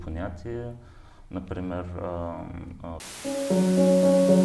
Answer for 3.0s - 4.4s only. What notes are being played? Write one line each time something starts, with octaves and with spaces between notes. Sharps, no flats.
C#4
F#3
C#4
C#4
F#3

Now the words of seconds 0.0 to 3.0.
понятия, например а, а,